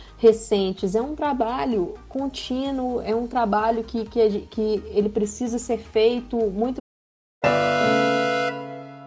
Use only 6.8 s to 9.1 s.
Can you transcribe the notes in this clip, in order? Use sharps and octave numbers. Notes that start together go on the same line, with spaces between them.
G1 B4 D5 E5 F5 E7
C#3 A3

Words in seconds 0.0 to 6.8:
recentes. É um trabalho contínuo, é um trabalho que, que, que ele precisa ser feito, muito